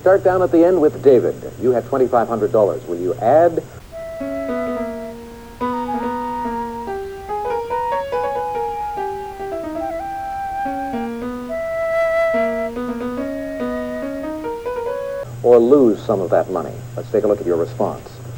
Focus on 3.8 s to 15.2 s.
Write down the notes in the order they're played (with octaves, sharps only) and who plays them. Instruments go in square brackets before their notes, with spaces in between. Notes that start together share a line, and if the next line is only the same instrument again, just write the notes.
[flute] E5
[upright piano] C#4
B3
B3
A#3
[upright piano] B3 [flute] B5
[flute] A#5
G#5
[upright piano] A#3
[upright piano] B3 [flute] A#5
[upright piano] A#3
G4
[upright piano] G#4 [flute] G#5
[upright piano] B4
A#4
[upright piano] B4 [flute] A#5
[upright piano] C#5
[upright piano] B4 [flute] G#5
[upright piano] C#5
B4
A#4
G4
G4
E4
D#4
E4
[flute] G5
E5
G5
[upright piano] C#4
A#3
B3
[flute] E5
[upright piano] A#3
B3
A#3
B3
[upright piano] C#4 [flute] D#5
[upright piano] B3
C#4
D#4
A#4
B4
A#4
[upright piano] B4 [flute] C#5